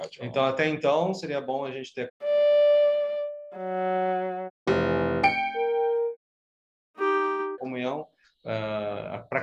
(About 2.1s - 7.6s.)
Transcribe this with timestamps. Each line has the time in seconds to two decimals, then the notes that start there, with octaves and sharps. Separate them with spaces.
2.24 D5
3.57 F#3
4.67 F1 E3
5.23 G5 C#7 D7
5.56 A#4
6.97 D#4 G4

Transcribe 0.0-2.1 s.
하죠. Então, até então, seria bom a gente ter